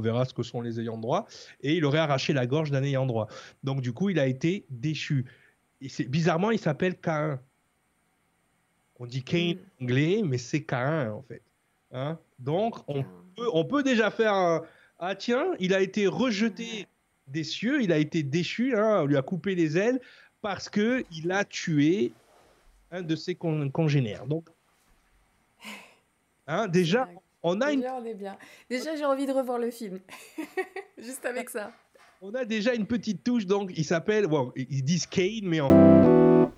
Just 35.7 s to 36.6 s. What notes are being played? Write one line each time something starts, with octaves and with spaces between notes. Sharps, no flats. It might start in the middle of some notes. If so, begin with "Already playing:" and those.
Already playing: G2 E3 G3 C4 E4
E3 B3 D4 F#4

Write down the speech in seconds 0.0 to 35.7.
verra ce que sont les ayants droit, et il aurait arraché la gorge d'un ayant droit. Donc du coup, il a été déchu. Et bizarrement, il s'appelle Cain. On dit Cain Mm. en anglais, mais c'est Cain en fait. Hein? Donc on peut, on peut déjà faire un... Ah tiens, il a été rejeté des cieux, il a été déchu, hein, on lui a coupé les ailes parce que il a tué un de ses con- congénères. Donc, hein, déjà, on a, une, Déjà, on est bien. Déjà, j'ai envie de revoir le film. Juste avec ça. on a déjà une petite touche, donc il s'appelle, bon, ils disent Cain, mais en